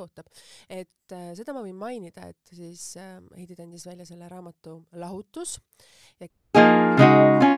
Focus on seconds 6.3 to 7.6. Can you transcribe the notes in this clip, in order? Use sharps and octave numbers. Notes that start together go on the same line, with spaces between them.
F3 A#3 D#4 G#4
C#3 G#3 D#4 F#4
C#4 F4